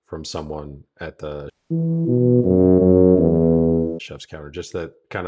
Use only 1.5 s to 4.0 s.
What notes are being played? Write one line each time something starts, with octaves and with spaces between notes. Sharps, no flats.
E3
B2
F#2
F#2
E2